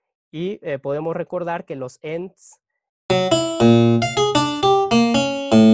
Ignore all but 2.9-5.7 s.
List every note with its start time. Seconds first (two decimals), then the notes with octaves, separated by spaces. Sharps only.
3.10 F#3
3.32 E4
3.60 A#2
4.02 F5
4.17 G#4
4.35 D4
4.63 G4
4.91 A#3
5.15 C#4
5.52 A2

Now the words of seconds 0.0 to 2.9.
Y eh, podemos recordar que los Ents